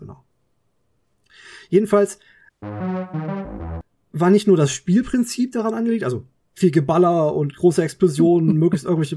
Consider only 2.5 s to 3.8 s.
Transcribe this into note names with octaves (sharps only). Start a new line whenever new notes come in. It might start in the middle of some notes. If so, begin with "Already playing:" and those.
G#2
F#3
D#3
G3
G#1
E2